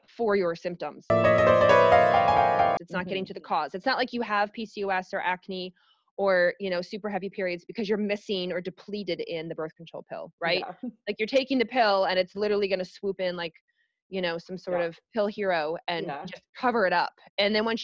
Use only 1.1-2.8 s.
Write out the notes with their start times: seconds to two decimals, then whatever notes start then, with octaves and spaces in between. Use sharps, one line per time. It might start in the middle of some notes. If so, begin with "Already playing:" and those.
Already playing: A2 F3 A#3 D5 E5
1.24 C#5 D#5
1.38 D#5
1.47 C5 D5
1.61 D5
1.69 B4 C#5
1.92 D#5 F5
2.14 F5 G5
2.28 G#5
2.37 F5 G5
2.59 F5 G5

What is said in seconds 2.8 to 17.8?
It's not mm-hmm. getting to the cause. It's not like you have PCOS or acne or you know super heavy periods because you're missing or depleted in the birth control pill right yeah. like you're taking the pill and it's literally going to swoop in like you know, some sort yeah. of pill hero and yeah. just cover it up. And then once